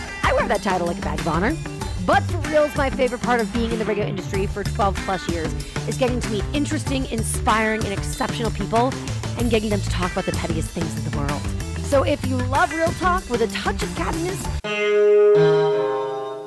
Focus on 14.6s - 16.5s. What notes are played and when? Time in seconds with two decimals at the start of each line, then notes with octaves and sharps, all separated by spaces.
14.64 G#3
15.35 D#3
15.72 C3